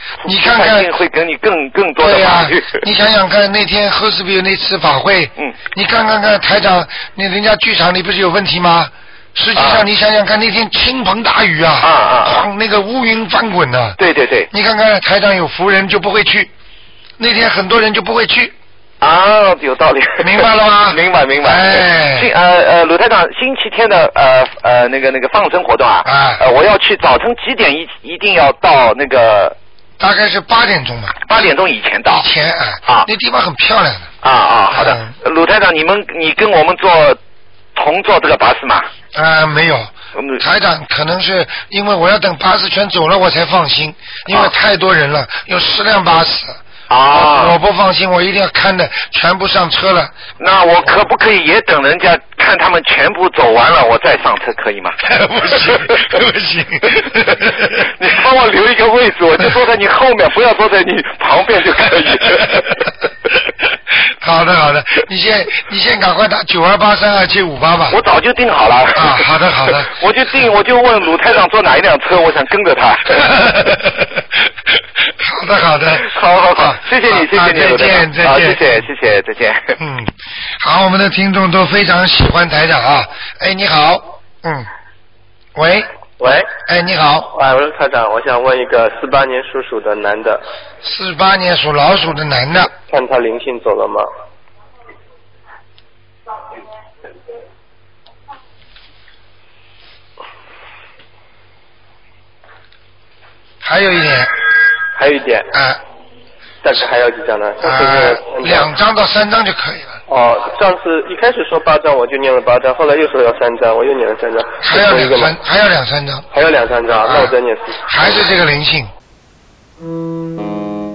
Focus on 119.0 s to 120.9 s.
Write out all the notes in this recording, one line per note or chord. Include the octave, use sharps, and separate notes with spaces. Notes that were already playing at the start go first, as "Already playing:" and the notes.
E3
G#2